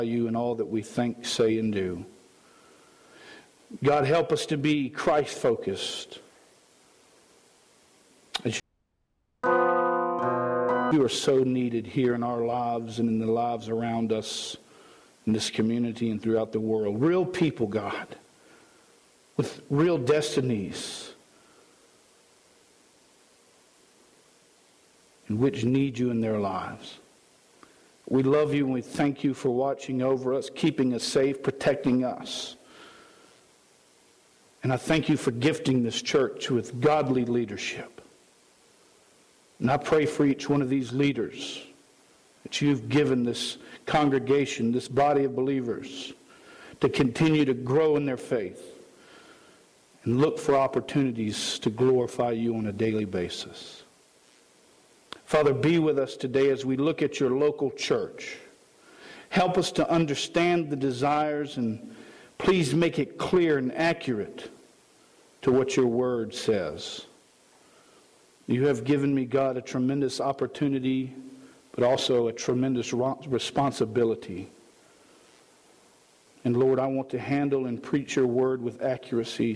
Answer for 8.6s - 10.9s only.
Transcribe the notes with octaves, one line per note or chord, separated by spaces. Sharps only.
F3 B3
B2 F3
B3 B5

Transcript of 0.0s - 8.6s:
you in all that we think, say, and do. God, help us to be Christ focused as